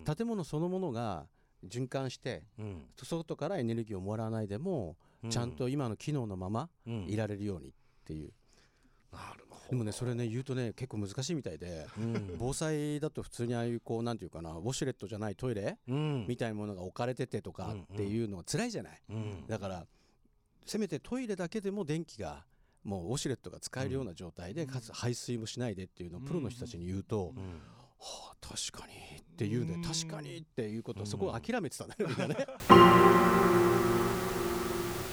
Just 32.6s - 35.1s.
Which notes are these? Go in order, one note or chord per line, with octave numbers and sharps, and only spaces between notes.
B1 F2 A#2 G4 C6 F7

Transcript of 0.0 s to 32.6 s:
建物そのものが循環してうん。外からエネルギーをもらわないでもうん。ちゃんと今の機能のままうん。いられるようにっていうなるほでもねそれね言うとね結構難しいみたいでど。うん。防災だと普通にああいうこうなんていうかなウォシュレットじゃないトイレうん。みたいなものが置かれててとかっていうのは辛いじゃない。うんだからせめてトイレだけでも電気がもうウォシュレットが使えるような状態でかつ排水もしないでっていうのをプロの人たちに言うとうん。はあ確かにって言うんでうん。確かにっていうことをそこを諦めてたんだよみんなね。